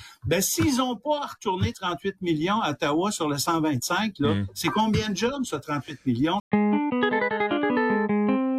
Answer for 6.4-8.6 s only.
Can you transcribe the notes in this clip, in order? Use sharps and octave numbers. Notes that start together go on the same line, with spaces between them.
G#3
D4
B3
G#4
G#3 A4
B4
G#3 A4
G#4
D4 F4
G#4
B3
A4
G#3
G#3
C4